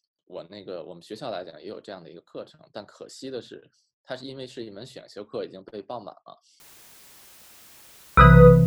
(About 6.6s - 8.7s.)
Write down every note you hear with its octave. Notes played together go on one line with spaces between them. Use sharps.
B1 C3 E3 B4 D#6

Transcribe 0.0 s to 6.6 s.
我那个我们学校来讲也有这样的一个课程，但可惜的是，它是因为是一门选修课已经被报满了，